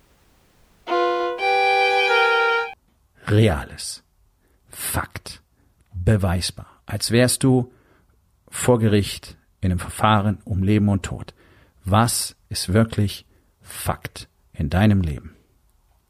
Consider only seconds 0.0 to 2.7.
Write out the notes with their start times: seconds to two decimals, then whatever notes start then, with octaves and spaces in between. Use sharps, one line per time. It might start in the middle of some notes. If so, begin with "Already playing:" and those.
0.88 F4 B4
1.40 G4 B4 G5 G#5
2.10 A#4